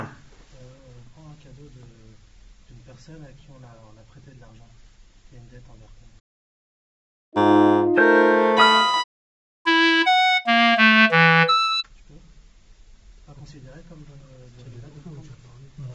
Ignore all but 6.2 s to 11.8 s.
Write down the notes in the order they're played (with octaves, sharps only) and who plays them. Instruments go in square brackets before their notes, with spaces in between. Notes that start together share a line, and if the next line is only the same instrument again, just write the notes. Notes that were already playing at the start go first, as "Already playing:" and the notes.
[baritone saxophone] G#2 [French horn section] D#4 F4
[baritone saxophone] A3 [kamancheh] A#4 [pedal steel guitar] C5 G6
[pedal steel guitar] F5 D#6 F6 [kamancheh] B5
[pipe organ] E4
F#5
A#3
A3
E3
E6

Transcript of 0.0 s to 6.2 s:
Euh, on prend un cadeau d'une personne à qui on a, on a prêté de l'argent. Il y a une dette envers toi.